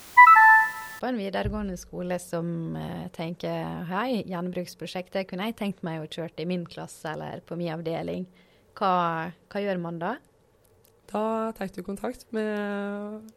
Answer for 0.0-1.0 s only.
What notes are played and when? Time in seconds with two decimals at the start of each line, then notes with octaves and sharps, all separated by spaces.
0.17 B5
0.27 E6
0.36 A5